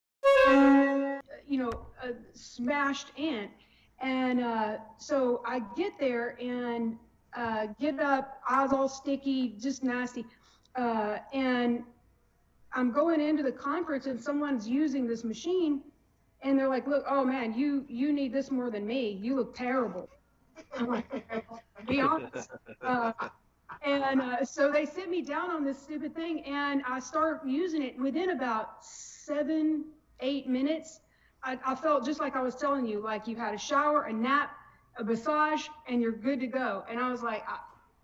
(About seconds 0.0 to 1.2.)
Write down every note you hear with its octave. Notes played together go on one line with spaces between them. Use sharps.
C#5
C5
C#4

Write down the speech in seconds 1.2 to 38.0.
you know, smashed ant. And uh, so I get there and uh, get up, eyes all sticky, just nasty, uh, and I'm going into the conference and someone's using this machine, and they're like, "Look, oh man, you you need this more than me. You look terrible." I'm like, "Be honest." Uh, and uh, so they sit me down on this stupid thing, and I start using it. Within about seven, eight minutes, I, I felt just like I was telling you, like you had a shower, a nap, a massage, and you're good to go. And I was like, I,